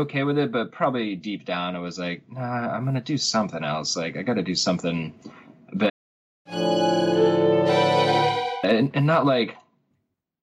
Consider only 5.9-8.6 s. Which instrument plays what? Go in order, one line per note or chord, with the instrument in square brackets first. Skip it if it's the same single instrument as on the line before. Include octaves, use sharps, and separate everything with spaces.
[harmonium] A2 D3 F3 [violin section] G#5 F#6
[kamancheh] A4
[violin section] B4 F#5 G5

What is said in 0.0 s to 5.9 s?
okay with it, but probably deep down I was like, nah, I'm gonna do something else. Like I got to do something, but